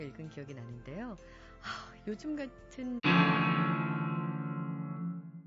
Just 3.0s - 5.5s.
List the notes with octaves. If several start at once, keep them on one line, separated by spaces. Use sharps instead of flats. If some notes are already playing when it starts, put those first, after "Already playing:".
D3 E3 F3 A3 C#4